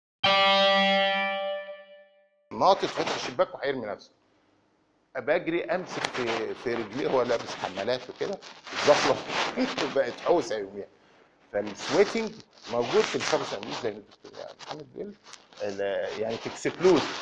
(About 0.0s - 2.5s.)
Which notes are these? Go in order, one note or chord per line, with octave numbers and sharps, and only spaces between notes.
D5 G5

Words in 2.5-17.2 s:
ناطط فاتح الشباك وهيرمي نفسه. بجري أمسك في في رجليه هو لابس حمالات وكده. اتزفلط بقت حوسه يوميها فال sweating موجود في ال substance abuse زي ما الدكتور محمد بيقول يعني ت exclude